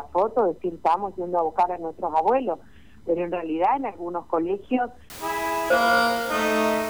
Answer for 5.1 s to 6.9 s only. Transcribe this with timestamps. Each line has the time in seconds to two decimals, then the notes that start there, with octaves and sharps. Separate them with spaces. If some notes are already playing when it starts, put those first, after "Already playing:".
5.22 E4 G#4
5.70 A#3 C5 F5
6.30 A3 D#4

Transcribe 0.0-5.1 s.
foto, decir estamos yendo a buscar a nuestros abuelos, pero en realidad en algunos colegios